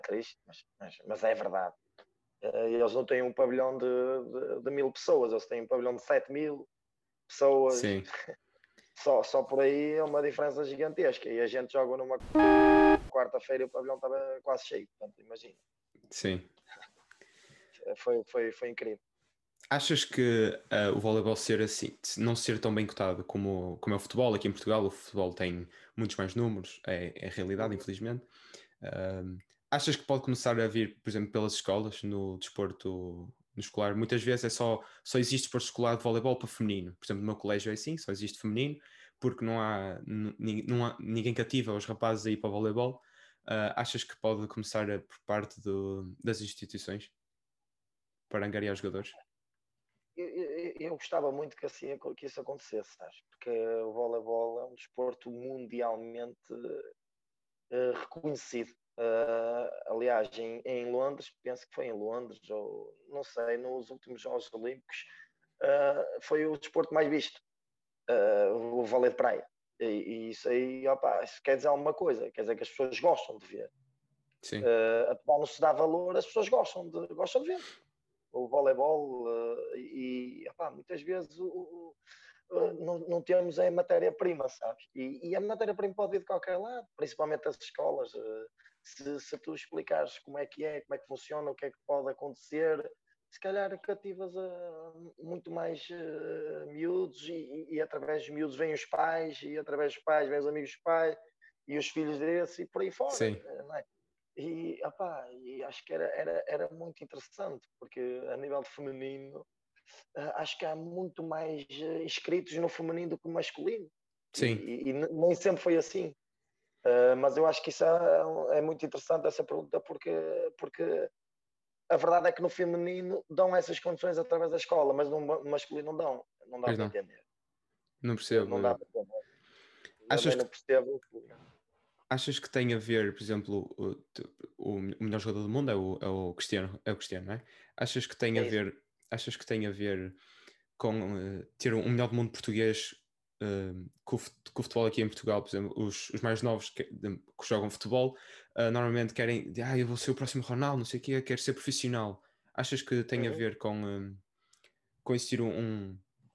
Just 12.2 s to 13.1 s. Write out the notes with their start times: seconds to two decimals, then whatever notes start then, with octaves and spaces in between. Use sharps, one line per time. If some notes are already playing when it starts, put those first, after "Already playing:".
12.35 D#4
12.39 G#5
12.43 G4